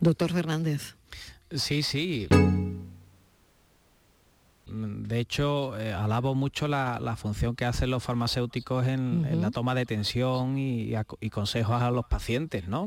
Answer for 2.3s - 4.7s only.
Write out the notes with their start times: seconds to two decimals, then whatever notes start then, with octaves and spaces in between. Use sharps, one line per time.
2.31 F#2 D3 B3 G#4 C#7 E7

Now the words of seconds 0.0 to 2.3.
Doctor Fernández. Sí, sí.